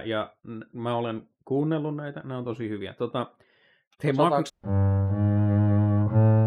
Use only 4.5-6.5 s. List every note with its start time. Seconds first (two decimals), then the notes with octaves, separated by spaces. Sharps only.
4.65 G2
5.13 G#2
6.10 A2